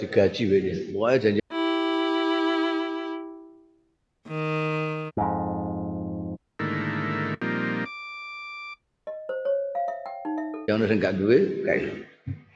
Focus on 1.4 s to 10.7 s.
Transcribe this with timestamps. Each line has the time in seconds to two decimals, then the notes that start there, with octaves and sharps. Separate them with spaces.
1.52 E4 G4
4.28 D#3
5.17 F2 G#2
6.59 G#2 D3 D#3 A3 A#3 E4
7.42 A#2 F3 G3 A#3 C4 D#4
7.86 D6
9.07 D#5
9.29 C5
9.45 C#5
9.75 F5
9.88 E5
10.06 G5
10.25 D#4
10.38 E5
10.54 A4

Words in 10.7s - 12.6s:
orang yang gak duwe gitu.